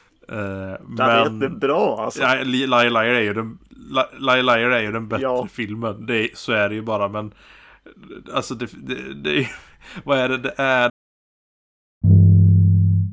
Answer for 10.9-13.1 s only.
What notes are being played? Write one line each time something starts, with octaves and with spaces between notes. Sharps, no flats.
G2 E3 G#3